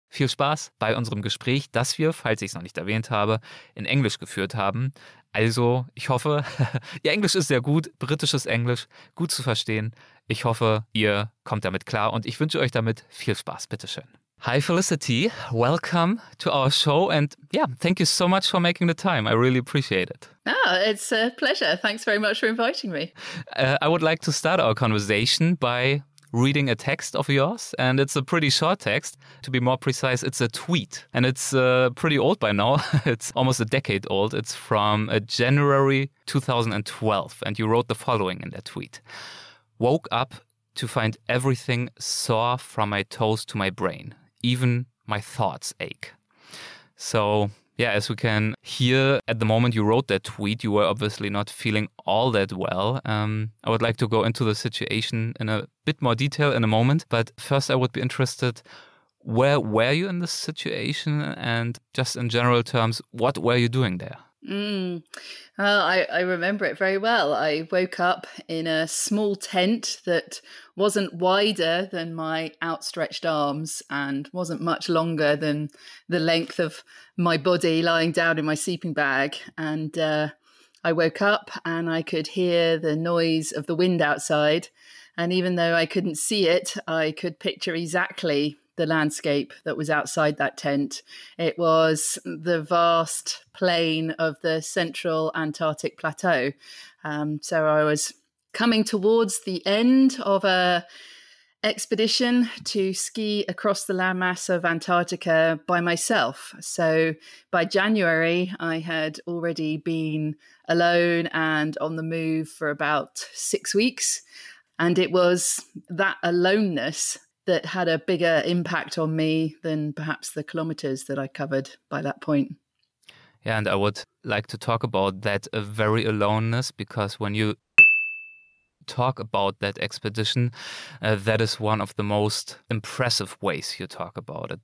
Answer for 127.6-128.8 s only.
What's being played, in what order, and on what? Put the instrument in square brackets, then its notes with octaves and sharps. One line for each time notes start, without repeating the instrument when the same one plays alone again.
[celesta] E7